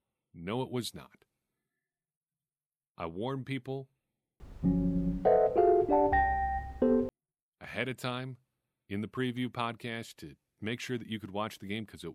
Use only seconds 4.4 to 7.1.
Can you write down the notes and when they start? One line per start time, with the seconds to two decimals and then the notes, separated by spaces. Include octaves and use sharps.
4.63 G1 F3 F#3 C#4
5.25 A4 B4 C5 D#5 E5 F#5
5.56 F4 F#4 G#4 A4 F5
5.89 D4 G4 D5 F#5 A5
6.12 C2 G5 A#6
6.82 B3 G4 A4 C5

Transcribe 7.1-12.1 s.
ahead of time in the preview podcast to make sure that you could watch the game because it